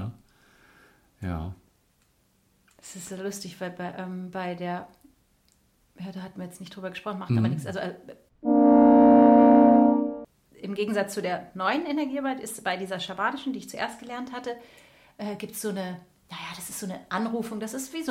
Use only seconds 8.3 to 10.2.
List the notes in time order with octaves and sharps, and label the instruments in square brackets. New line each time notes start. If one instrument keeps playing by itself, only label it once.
[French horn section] A#3 C4 D4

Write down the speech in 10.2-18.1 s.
im Gegensatz zu der neuen Energiearbeit ist bei dieser schabbadischen, die ich zuerst gelernt hatte, äh, gibt es so eine, naja, das ist so eine Anrufung, das ist wie so